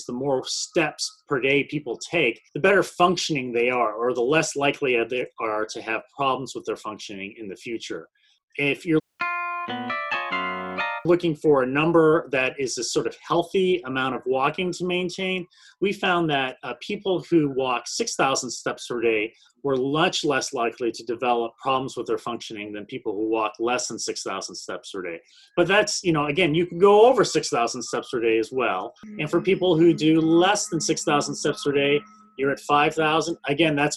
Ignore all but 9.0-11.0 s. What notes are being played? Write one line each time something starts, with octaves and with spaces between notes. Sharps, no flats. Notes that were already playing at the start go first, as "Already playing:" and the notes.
F4
A#2 B3
D5 E5
F4 C#5 D#5 G#5 A5
F#2 B3 C#4 E5 F5 C6
D5 D#5 F5 A5 A#5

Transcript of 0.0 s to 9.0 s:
the more steps per day people take the better functioning they are or the less likely they are to have problems with their functioning in the future if you're